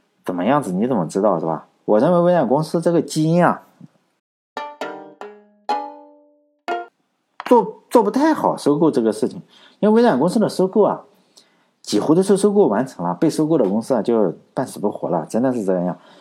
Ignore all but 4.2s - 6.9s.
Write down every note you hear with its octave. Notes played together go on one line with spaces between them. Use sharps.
D4
D3 D#3 G3
G#3
D4 B4 G#5
F4 A#4